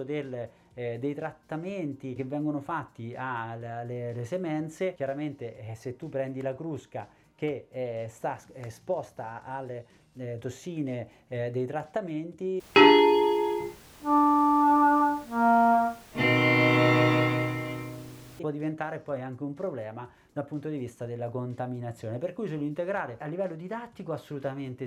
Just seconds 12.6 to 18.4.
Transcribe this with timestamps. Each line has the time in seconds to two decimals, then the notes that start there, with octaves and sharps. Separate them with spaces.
12.76 D4 F4 G4 G#4 A5 A#5
14.03 D4
15.25 A#3
16.16 B2 D#3 C4